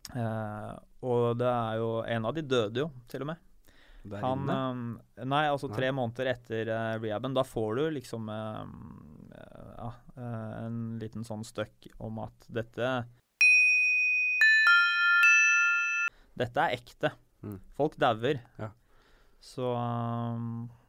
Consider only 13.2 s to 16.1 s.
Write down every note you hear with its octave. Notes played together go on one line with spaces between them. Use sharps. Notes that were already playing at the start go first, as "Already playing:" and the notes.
D#7
A6
F6
E7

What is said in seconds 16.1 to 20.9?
dette er ekte. Mm. Folk dauer. Ja. Så um,